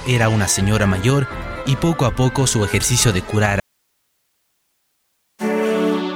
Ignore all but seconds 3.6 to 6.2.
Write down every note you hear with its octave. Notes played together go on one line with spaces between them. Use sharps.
F#3 A3 D4